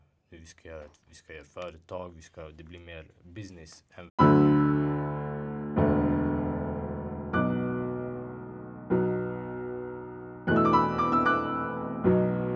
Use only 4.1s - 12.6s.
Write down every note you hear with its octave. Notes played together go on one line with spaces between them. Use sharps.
D2 D3 F#3 A3 B5 E6
E1 D2 D3 A3
B1 B2 F#3 D6 F#6
B1 B2 F#3
E2 B2 A3 F#6
E6
D6
B5 E6
D6
E6
D6 F#6
B1 B2 F#3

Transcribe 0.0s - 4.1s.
nu vi ska göra, vi ska göra företag, vi ska, det blir mer business än